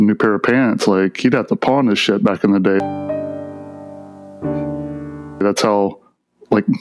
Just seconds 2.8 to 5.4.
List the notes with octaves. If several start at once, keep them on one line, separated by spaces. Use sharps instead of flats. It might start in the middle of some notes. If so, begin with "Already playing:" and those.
Already playing: G2 D3 G5
D#5
D#2 D3